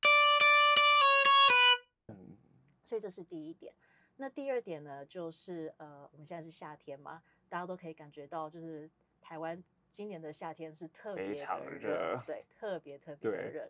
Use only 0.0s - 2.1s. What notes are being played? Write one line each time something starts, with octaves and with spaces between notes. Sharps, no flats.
D5
D5
D5
C#5
C#5
B4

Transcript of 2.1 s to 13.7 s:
嗯，所以这是第一点。那第二点呢，就是呃，我们现在是夏天嘛，大家都可以感觉到，就是台湾。今年的夏天是特别的热，对，特别特别的热。